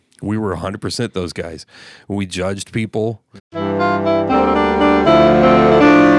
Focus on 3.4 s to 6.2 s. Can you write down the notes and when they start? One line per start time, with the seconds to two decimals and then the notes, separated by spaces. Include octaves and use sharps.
3.54 G2 E3 G3 E4
3.79 F4
4.04 E4
4.30 D2 D3 G3 A#3 C4
4.47 C4
4.54 D4
4.80 D4
5.05 D2 D3 F3 A3 E4
5.42 C4
5.70 E4
5.80 A2 F3 A3 D4